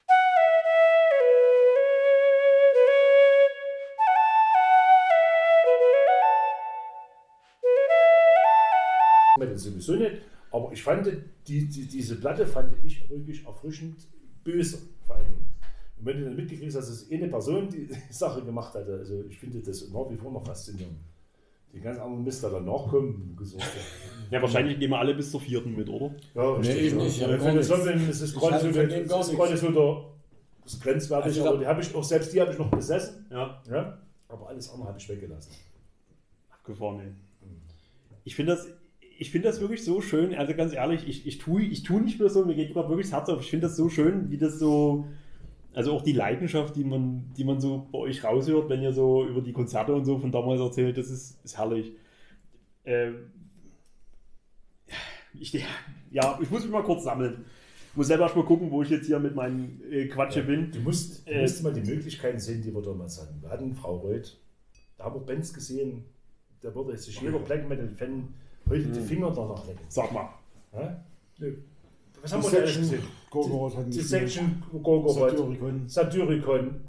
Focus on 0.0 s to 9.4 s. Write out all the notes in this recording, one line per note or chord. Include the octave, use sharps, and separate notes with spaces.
F#5
E5
E5
C#5
B4
C#5
B4
C#5
A5
F#5
A5
F#5
E5
B4
B4
C#5
F#5
A5
B4
C#5
E5
F#5
A5
F#5
A5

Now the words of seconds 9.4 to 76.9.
Metal sowieso nicht. Aber ich fand, die, die, diese Platte fand ich wirklich erfrischend böse, vor allen Dingen. Und wenn du dann mitgekriegt hast, dass es eine Person die Sache gemacht hatte, also ich finde das nach wie vor noch faszinierend. Die ganz anderen Mist, der danach kommen, Ja, wahrscheinlich gehen wir alle bis zur vierten mit, oder? Ja, Nee, ich ja. nicht, Ja. Sondern es ist Ich gerade so, der, so grenzwertig, Also ich aber die habe ich auch, selbst die habe ich noch besessen. Ja. Ja? Aber alles andere habe ich weggelassen. Abgefahren, ey. Ich finde das, ich finde das wirklich so schön, also ganz ehrlich, ich, ich tue ich tu nicht mehr so, mir geht gerade wirklich das Herz auf. Ich finde das so schön, wie das so, also auch die Leidenschaft, die man, die man so bei euch raushört, wenn ihr so über die Konzerte und so von damals erzählt, das ist, ist herrlich. Ähm, ich, ja, ich muss mich mal kurz sammeln. Muss selber erst mal gucken, wo ich jetzt hier mit meinen äh, Quatsche bin. Du musst, du Äh, musst mal die Möglichkeiten sehen, die wir damals hatten. Wir hatten Frau Reuth, da haben wir Bands gesehen, da würde sich jeder Black Metal-Fan heute die Finger danach lecken. Sag mal. Ja? Was haben wir da alles Section, gesehen? Gorgoroth hat Die gespielt. Section Gorgoroth, Satyricon. Satyricon,